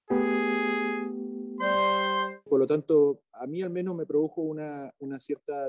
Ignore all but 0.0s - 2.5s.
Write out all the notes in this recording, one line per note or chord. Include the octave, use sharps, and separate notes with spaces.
A3 B3 G4 G#4
G3 C5 C6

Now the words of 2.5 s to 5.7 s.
por lo tanto, a mí al menos me produjo una, cierta